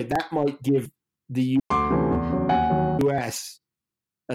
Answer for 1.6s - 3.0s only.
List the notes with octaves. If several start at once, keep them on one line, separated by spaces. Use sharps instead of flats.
D2 C6 D6
C3 E3 A3 C#4
E2
C#3 F#3
D#2 F#5 G#5
D#3 F#3